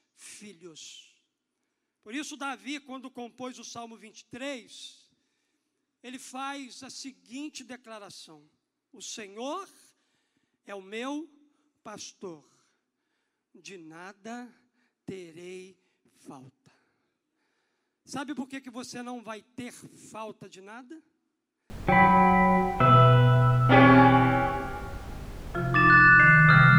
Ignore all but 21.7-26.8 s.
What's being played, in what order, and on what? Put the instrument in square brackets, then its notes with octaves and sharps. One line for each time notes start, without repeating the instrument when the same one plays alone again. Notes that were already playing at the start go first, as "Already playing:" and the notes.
[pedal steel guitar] F#3 B5 [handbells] G5
[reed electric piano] B2 [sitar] B4 [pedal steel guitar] E5
[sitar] E3 C#4 G4 [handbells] C4 C#5
[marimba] C3 F3 F4
[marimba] D#4 [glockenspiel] D6 A6 E7
[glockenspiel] F#6 A6
[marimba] D#3 [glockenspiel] C7
[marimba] C3 E3 G3 [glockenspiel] D#6 F6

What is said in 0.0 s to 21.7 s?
filhos. Por isso, Davi, quando compôs o Salmo 23, ele faz a seguinte declaração: O Senhor é o meu pastor, de nada terei falta. Sabe por que, que você não vai ter falta de nada?